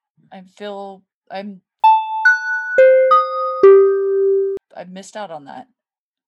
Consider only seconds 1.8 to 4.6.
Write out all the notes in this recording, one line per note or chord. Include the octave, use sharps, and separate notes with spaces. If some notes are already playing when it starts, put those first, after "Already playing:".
A5
F#6
C5
D#6
G4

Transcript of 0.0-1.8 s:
I feel I'm